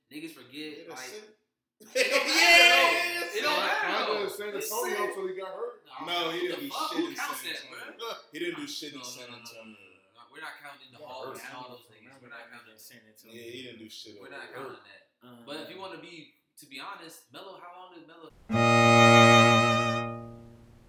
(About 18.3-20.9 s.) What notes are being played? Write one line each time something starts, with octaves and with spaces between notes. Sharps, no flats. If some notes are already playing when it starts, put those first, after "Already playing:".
A#2 D#5